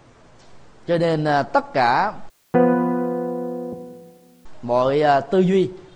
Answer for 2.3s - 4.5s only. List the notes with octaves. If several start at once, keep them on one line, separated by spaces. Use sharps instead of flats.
F3 B3 B4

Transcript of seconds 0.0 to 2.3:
cho nên à, tất cả